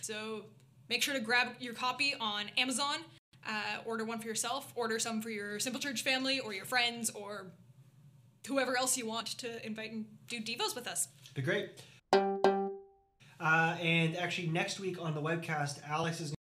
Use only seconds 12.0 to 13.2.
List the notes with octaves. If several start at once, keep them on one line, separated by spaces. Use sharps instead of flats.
G3
G3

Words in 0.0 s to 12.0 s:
So, make sure to grab your copy on Amazon. Uh, order one for yourself, order some for your Simple Church family or your friends or whoever else you want to invite and do devos with us. Be great.